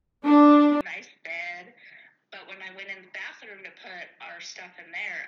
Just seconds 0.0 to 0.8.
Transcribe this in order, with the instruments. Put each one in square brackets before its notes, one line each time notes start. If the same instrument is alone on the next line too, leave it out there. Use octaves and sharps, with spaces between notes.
[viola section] D4